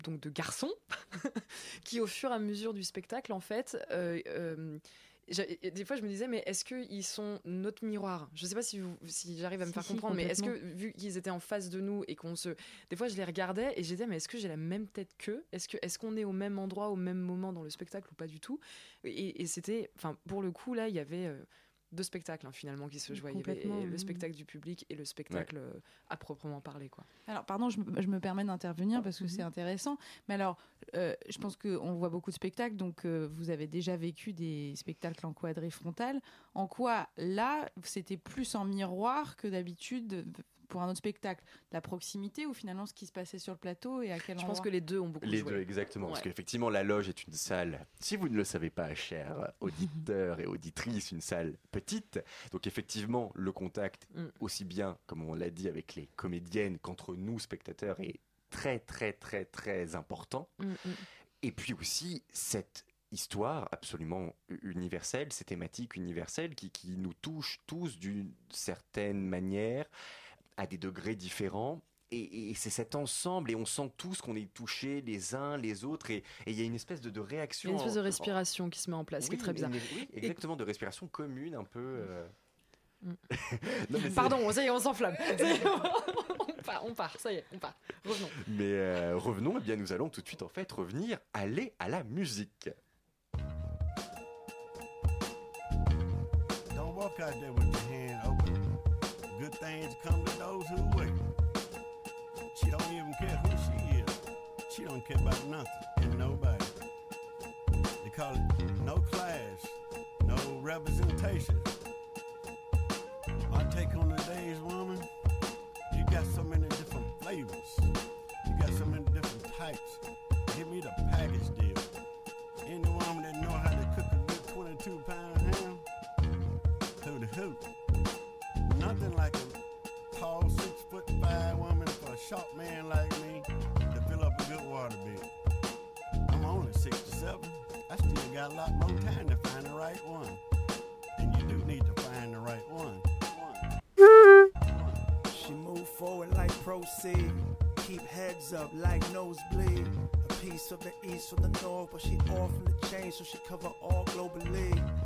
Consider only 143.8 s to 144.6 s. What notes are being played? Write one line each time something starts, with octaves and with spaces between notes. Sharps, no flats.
G4
A4
G4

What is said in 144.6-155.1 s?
She move forward like proceed. Keep heads up like nosebleed. A piece of the east from the north, but she off from the chain, so she cover all globally.